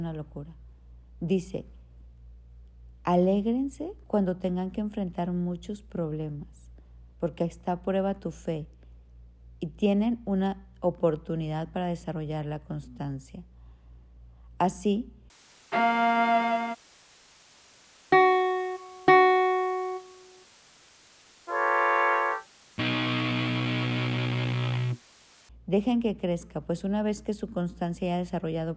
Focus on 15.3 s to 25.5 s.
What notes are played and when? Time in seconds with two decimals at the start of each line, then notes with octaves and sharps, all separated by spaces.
15.72 A#3 F5
18.12 F#4
19.08 F#4
21.50 F4 G4 A4 B4 C#5
22.79 B2 D#4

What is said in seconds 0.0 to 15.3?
una locura. Dice, Alégrense cuando tengan que enfrentar muchos problemas, porque está a prueba tu fe y tienen una oportunidad para desarrollar la constancia. Así,